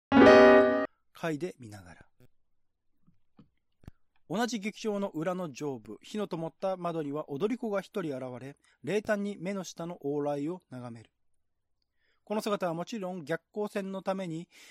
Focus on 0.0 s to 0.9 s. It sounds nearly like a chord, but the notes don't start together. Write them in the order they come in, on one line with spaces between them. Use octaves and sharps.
C#4 B3 G4 D#5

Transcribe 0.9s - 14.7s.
嗅いでみながら。同じ劇場の裏の上部、火の灯った窓には踊り子が一人現れ、冷淡に目の下の往来を眺める。この姿はもちろん逆光線のために